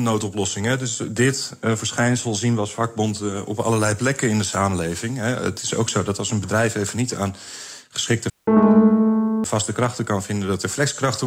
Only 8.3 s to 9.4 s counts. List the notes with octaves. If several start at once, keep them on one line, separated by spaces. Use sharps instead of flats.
A3
G#3
A3